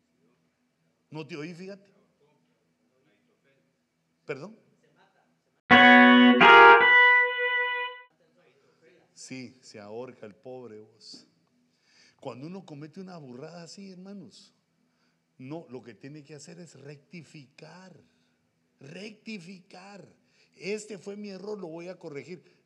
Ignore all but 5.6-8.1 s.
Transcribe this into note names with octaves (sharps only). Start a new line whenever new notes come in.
B3 F#4 C#5
F4 G4 G#4 A#4
B4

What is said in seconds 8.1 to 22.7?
Sí, se ahorca el pobre vos. Cuando uno comete una burrada así, hermanos, no, lo que tiene que hacer es rectificar rectificar Este fue mi error, lo voy a corregir.